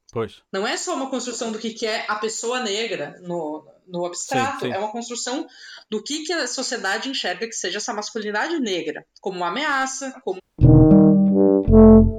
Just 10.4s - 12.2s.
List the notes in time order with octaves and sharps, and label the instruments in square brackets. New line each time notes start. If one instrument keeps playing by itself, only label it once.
[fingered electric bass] E1 B2 D3 [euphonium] D#3
[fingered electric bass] G3
[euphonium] G2
[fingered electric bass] F1 [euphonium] A3